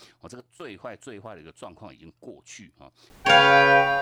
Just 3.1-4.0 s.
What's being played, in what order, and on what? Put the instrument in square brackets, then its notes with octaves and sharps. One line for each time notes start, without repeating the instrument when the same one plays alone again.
[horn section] C#3 B4 G5 [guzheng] C#5 F5